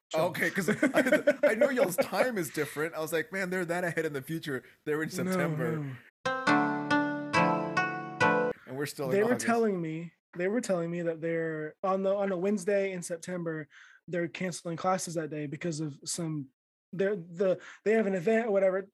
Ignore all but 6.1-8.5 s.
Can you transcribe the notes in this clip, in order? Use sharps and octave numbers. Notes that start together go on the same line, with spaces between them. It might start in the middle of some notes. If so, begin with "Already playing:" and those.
C4
D3 F#3 A3 D4
D4
D3 F3 A3 E4
F#4
D3 F3 A3 B4